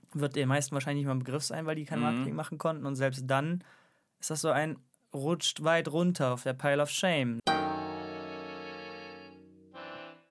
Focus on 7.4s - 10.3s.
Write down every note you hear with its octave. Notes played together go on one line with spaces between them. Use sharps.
F#2 D#3 A#3 C#4 A4 G5
E3 C4 D4